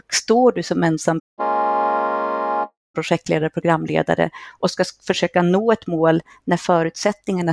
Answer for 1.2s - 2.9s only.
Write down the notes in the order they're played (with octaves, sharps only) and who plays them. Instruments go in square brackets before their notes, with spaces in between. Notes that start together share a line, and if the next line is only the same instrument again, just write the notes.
[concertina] G#3 A#3 C#4 F4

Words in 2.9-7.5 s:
projektledare, programledare och ska försöka nå ett mål när förutsättningarna